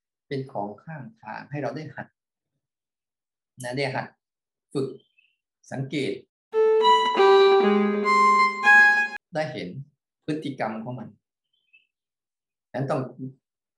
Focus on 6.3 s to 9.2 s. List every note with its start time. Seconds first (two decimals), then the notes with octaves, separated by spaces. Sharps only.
6.53 A4
6.82 B5
7.17 G4
7.63 G#3
8.05 C6
8.63 G#5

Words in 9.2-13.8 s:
ได้เห็นพฤติกรรมของมันนั้นต้อง